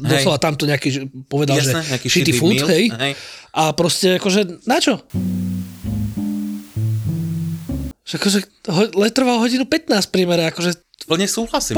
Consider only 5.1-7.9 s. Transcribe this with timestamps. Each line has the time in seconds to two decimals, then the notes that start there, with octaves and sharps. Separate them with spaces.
5.14 G2 F#3 B3
5.84 D1 A#1 G#2 A#3
6.17 G#3 D4
6.76 A2
7.04 G2 D3 E3
7.69 C#2 C4 C#4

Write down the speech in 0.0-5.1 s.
doslova tamto nejaký, povedal, Jasne, že nejaký shitty food, meal, hej, hej, a proste, akože, na čo?